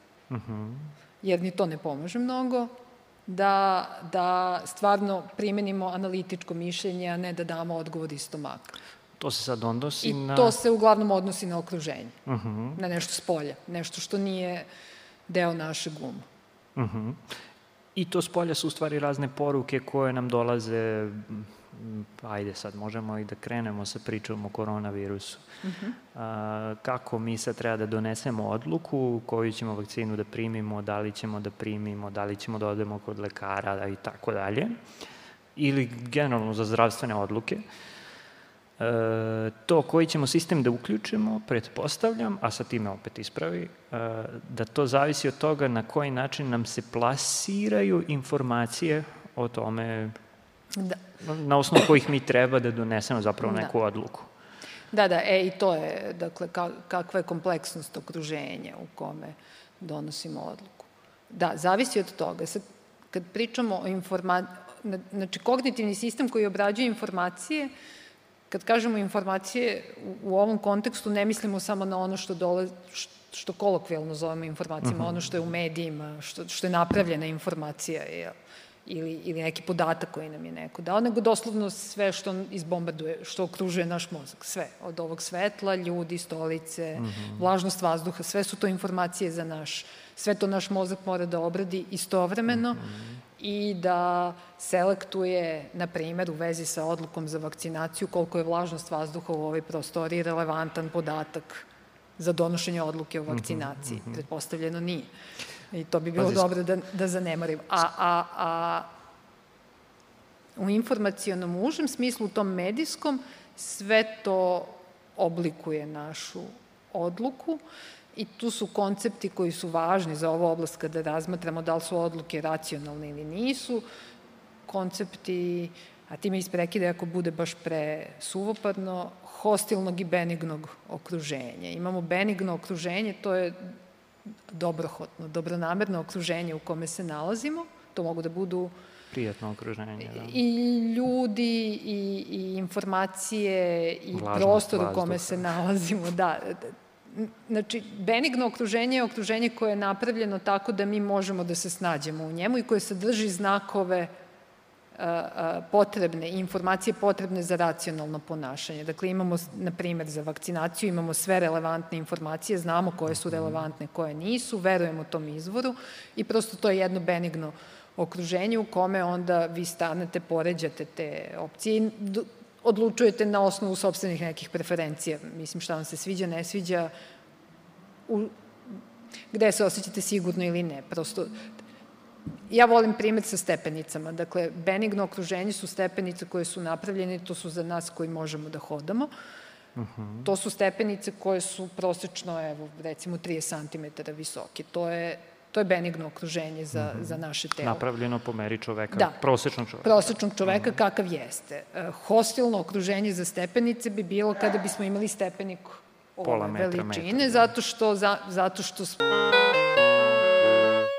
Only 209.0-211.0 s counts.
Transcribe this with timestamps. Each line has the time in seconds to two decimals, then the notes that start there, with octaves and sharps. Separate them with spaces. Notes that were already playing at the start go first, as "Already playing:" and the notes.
Already playing: C#3 A#4
209.09 G#3
209.31 F#3 B4
209.53 D#3 C5
209.75 B2 C#5
209.97 A3
210.18 F#3
210.41 A2
210.63 A3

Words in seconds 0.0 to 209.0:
uh mhm. -huh. jer ni to ne pomaže mnogo, da, da stvarno primenimo analitičko mišljenje, a ne da damo odgovor iz stomaka. To se sad odnosi I na... I to se uglavnom odnosi na okruženje, uh -huh. na nešto s polja, nešto što nije deo našeg uma. Uh -huh. I to s polja su u stvari razne poruke koje nam dolaze ajde sad možemo i da krenemo sa pričom o koronavirusu. Uh -huh. a, kako mi sad treba da donesemo odluku, koju ćemo vakcinu da primimo, da li ćemo da primimo, da li ćemo da odemo kod lekara i tako dalje. Ili generalno za zdravstvene odluke. E, to koji ćemo sistem da uključimo, pretpostavljam, a sa time opet ispravi, e, da to zavisi od toga na koji način nam se plasiraju informacije o tome da. na osnovu kojih mi treba da donesemo zapravo da. neku da. odluku. Da, da, e, i to je, dakle, ka, kakva je kompleksnost okruženja u kome donosimo odluku. Da, zavisi od toga. Sad, kad pričamo o informaciji, znači, kognitivni sistem koji obrađuje informacije, kad kažemo informacije u, u ovom kontekstu ne mislimo samo na ono što dole, što kolokvijalno zovemo informacijama, uh mhm. -huh. ono što je u medijima, što, što je napravljena informacija, je, ili, ili neki podatak koji nam je neko dao, nego doslovno sve što izbombarduje, što okružuje naš mozak, sve. Od ovog svetla, ljudi, stolice, mm -hmm. vlažnost vazduha, sve su to informacije za naš, sve to naš mozak mora da obradi istovremeno mm -hmm. I da selektuje, na primer, u vezi sa odlukom za vakcinaciju, koliko je vlažnost vazduha u ovoj prostoriji relevantan podatak za donošenje odluke o mhm, vakcinaciji. Mm -hmm. Pretpostavljeno nije. I to bi bilo Pazi. dobro da, da zanemarim. A, a, a u informacijonom užem smislu, u tom medijskom, sve to oblikuje našu odluku i tu su koncepti koji su važni za ovu oblast kada razmatramo da li su odluke racionalne ili nisu. Koncepti, a ti me isprekide ako bude baš pre suvopadno, hostilnog i benignog okruženja. Imamo benigno okruženje, to je dobrohotno, dobronamerno okruženje u kome se nalazimo. To mogu da budu prijatno okruženje, da. I ljudi, i, i informacije, i Vlažnost, prostor u kome se nalazimo, da. Znači, benigno okruženje je okruženje koje je napravljeno tako da mi možemo da se snađemo u njemu i koje sadrži znakove potrebne, informacije potrebne za racionalno ponašanje. Dakle, imamo, na primer, za vakcinaciju imamo sve relevantne informacije, znamo koje su relevantne, koje nisu, verujemo tom izvoru i prosto to je jedno benigno okruženje u kome onda vi stanete, poređate te opcije i odlučujete na osnovu sobstvenih nekih preferencija. Mislim, šta vam se sviđa, ne sviđa, u, gde se osjećate sigurno ili ne. Prosto ja volim primet sa stepenicama. Dakle, benigno okruženje su stepenice koje su napravljene, to su za nas koji možemo da hodamo. Uh -huh. To su stepenice koje su prosečno, evo, recimo 30 cm visoke. To je To je benigno okruženje za, mhm. -huh. za naše telo. Napravljeno po meri čoveka, da. prosečnog čoveka. Prosečnog čoveka mhm. -huh. kakav jeste. Hostilno okruženje za stepenice bi bilo kada bismo imali stepenik pola metra, veličine, metra, da. zato što, za, zato što,